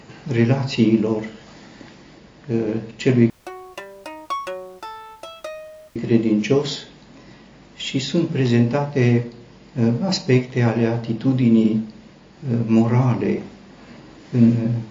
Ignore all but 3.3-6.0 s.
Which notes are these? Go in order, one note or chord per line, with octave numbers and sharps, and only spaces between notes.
F#4
G3
D#4
C#6
F#3
A4
E5
D#5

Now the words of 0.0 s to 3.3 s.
relațiilor uh, celui